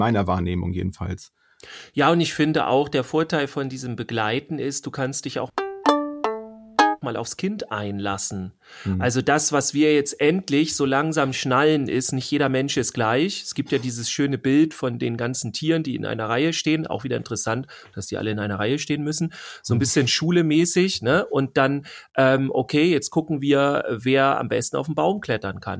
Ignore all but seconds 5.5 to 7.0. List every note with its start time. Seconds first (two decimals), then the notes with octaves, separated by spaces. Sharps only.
5.58 G4
5.86 D4 D5
6.24 A3
6.79 D#4 G#4